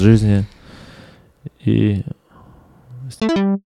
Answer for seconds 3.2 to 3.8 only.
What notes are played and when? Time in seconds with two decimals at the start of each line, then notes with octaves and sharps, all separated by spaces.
3.22 A3
3.29 E4
3.36 G3